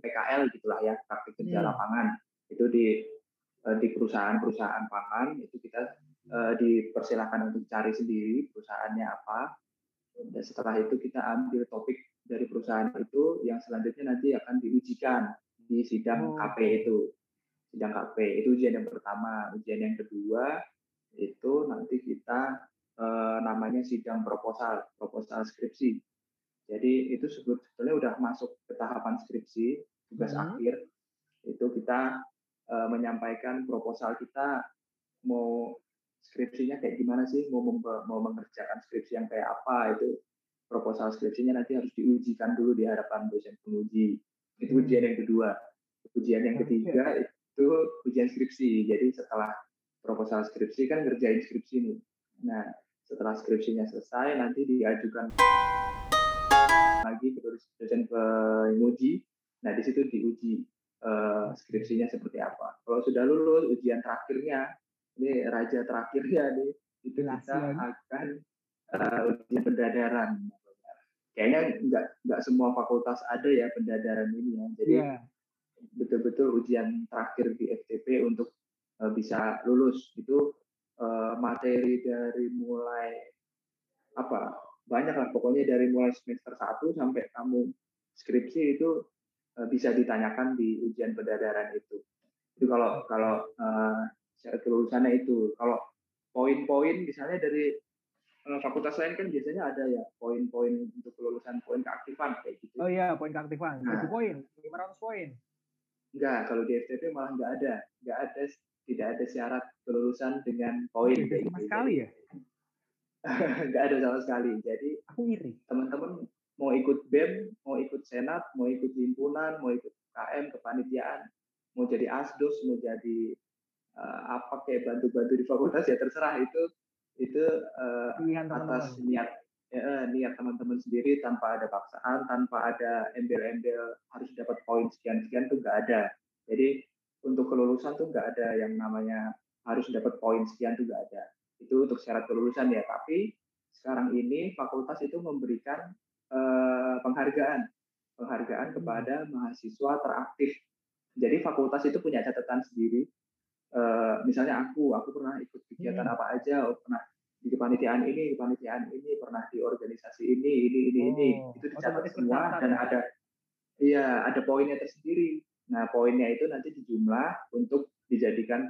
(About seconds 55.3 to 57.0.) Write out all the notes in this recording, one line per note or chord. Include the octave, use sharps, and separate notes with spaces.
B4 G5 C6
D#5
G#4 C#5 F5
E4 G#5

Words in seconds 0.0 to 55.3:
PKL gitulah ya, praktek kerja hmm. lapangan. Itu di eh, di perusahaan-perusahaan pangan itu kita uh, dipersilahkan untuk cari sendiri perusahaannya apa. Dan setelah itu kita ambil topik dari perusahaan itu yang selanjutnya nanti akan diujikan di sidang oh. KP itu. sidang KP itu ujian yang pertama ujian yang kedua itu nanti kita eh, namanya sidang proposal proposal skripsi. Jadi itu sebetulnya udah masuk ke tahapan skripsi tugas hmm. akhir itu kita eh, menyampaikan proposal kita. Mau skripsinya kayak gimana sih? Mau mau mengerjakan skripsi yang kayak apa? Itu proposal skripsinya nanti harus diujikan dulu di hadapan dosen penguji. Itu ujian yang kedua. Ujian yang ketiga itu ujian skripsi. Jadi setelah proposal skripsi kan ngerjain skripsi nih. Nah, setelah skripsinya selesai nanti diajukan